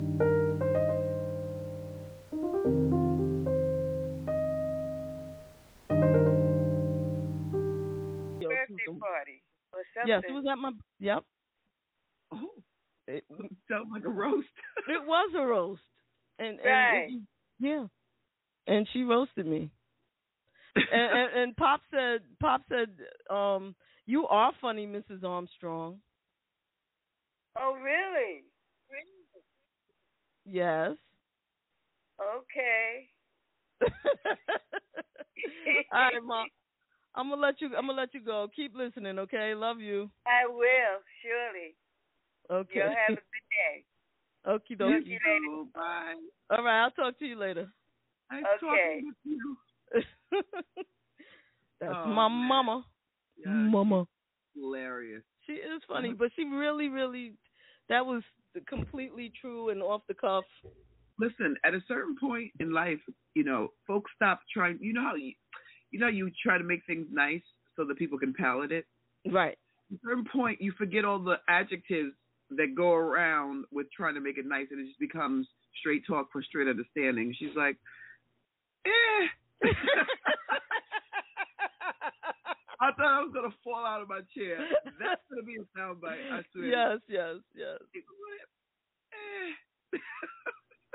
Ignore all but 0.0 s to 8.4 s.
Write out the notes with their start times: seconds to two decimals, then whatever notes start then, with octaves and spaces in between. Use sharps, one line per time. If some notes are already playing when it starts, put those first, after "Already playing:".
Already playing: G2 D#3
0.20 A#4
0.61 C5
0.75 D#5
0.89 C5
2.32 D#4
2.42 F4
2.53 G4
2.64 F2 C3 D#3 A#4
2.91 F4
3.18 G4
3.46 C5
4.27 D#5
5.90 G2 D#3 D#5
6.02 C5
6.14 A#4
6.26 C5
7.53 G4